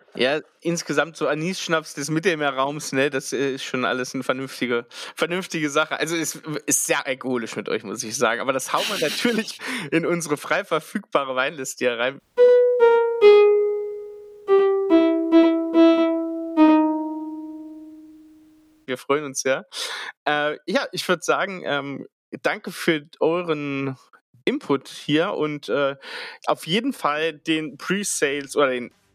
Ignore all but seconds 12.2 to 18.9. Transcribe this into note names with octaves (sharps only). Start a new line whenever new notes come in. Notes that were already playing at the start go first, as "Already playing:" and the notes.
B4
A#4
G#4
G4
E4
E4
E4
D#4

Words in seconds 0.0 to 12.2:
Ja, insgesamt so Anis-Schnaps des Mittelmeerraums, ne, das ist schon alles eine vernünftige, vernünftige Sache. Also es ist sehr alkoholisch mit euch, muss ich sagen. Aber das hauen wir natürlich in unsere frei verfügbare Weinliste hier rein.